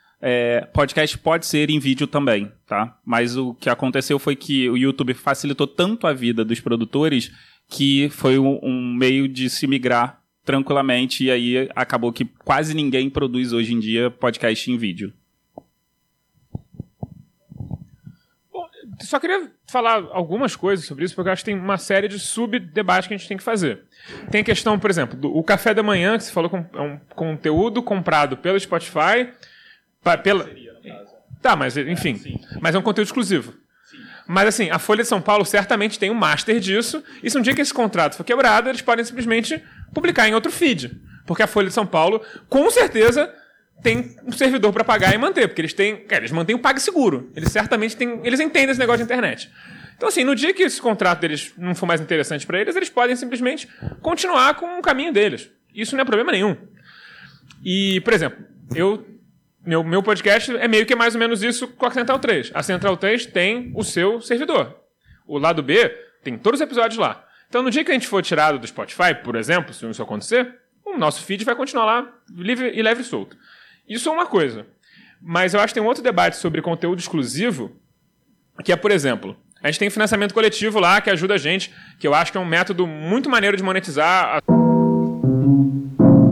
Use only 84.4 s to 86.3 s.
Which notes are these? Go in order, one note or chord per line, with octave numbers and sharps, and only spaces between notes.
E3 G3 A#3 E4 G4
C3
C#3
A#2 C#3 F3 G#3 E4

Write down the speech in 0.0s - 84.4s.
é, podcast pode ser em vídeo também, tá? Mas o que aconteceu foi que o YouTube facilitou tanto a vida dos produtores que foi um, um meio de se migrar tranquilamente e aí acabou que quase ninguém produz hoje em dia podcast em vídeo. Só queria falar algumas coisas sobre isso, porque eu acho que tem uma série de sub-debates que a gente tem que fazer. Tem a questão, por exemplo, do o café da manhã, que você falou que é um conteúdo comprado pelo Spotify. Pa- pela... Tá, mas enfim. Mas é um conteúdo exclusivo. Mas assim, a Folha de São Paulo certamente tem um master disso, e se um dia que esse contrato for quebrado, eles podem simplesmente publicar em outro feed. Porque a Folha de São Paulo, com certeza, tem um servidor para pagar e manter, porque eles têm, cara, eles mantêm o PagSeguro. Eles certamente têm, eles entendem esse negócio de internet. Então assim, no dia que esse contrato deles não for mais interessante para eles, eles podem simplesmente continuar com o caminho deles. Isso não é problema nenhum. E, por exemplo, eu meu, meu podcast é meio que mais ou menos isso com a Central 3. A Central 3 tem o seu servidor. O lado B tem todos os episódios lá. Então, no dia que a gente for tirado do Spotify, por exemplo, se isso acontecer, o nosso feed vai continuar lá livre e leve e solto. Isso é uma coisa. Mas eu acho que tem um outro debate sobre conteúdo exclusivo, que é, por exemplo, a gente tem financiamento coletivo lá que ajuda a gente, que eu acho que é um método muito maneiro de monetizar a